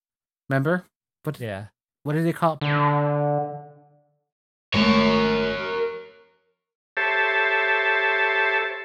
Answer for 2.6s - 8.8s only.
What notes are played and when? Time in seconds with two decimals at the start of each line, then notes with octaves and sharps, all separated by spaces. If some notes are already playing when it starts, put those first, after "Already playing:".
2.61 D3
4.74 G#1 G#3 A3 A#4 C#5
6.97 G4 A4 C5 C#5 E5 A5